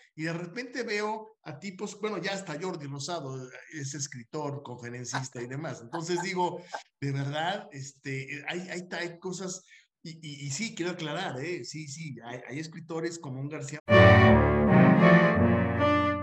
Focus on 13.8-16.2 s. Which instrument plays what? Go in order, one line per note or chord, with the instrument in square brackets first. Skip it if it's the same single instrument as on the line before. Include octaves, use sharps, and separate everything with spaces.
[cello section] F#2 A2 F#4 D5
D2
A2 C3 D#3 F3 F#3 G#3
E3 F3 A3 F#4 G#4 D5
F#2 A#2
D4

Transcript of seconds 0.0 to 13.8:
y de repente veo a tipos, bueno, ya hasta Jordi Rosado es escritor, conferencista y demás. Entonces digo, de verdad, este, hay, hay, hay cosas, y, sí, quiero aclarar, ¿eh? sí, sí, hay, escritores como un García